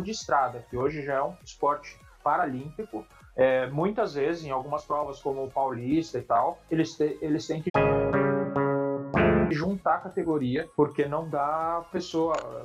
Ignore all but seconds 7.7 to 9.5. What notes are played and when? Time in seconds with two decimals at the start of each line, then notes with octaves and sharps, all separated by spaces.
7.74 G#1 C#3 D#5 G#5
8.13 C#3 G3
8.56 C#3
9.14 D2 G2 F3 G#3 A3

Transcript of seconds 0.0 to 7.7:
de estrada, que hoje já é um esporte paralímpico. É, muitas vezes, em algumas provas como o Paulista e tal, eles, te- eles têm que